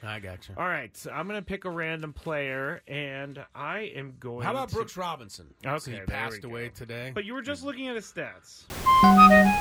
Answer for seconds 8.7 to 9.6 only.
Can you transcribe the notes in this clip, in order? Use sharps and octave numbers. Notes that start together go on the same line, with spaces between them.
C6
G3 F#5
D#6
D#5
G#5